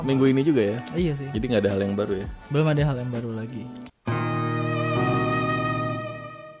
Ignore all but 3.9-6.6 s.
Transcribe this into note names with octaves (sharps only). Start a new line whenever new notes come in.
A#2 D#3 D#5
C2 F#4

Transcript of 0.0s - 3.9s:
minggu ini juga ya. iya sih. Jadi nggak ada hal yang baru ya. Belum ada hal yang baru lagi.